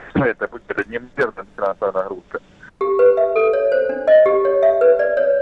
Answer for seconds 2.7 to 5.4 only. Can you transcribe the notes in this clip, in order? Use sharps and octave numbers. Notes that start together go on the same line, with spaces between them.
G4
B4
E5
A4
C#5
C5
D4
D#5
G4
C#5
E5
B4
D5
C#5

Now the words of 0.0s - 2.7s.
это будет это финансовая нагрузка.